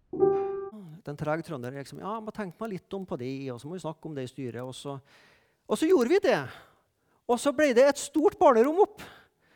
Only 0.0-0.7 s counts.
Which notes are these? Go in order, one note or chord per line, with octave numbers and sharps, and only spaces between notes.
F#4
G4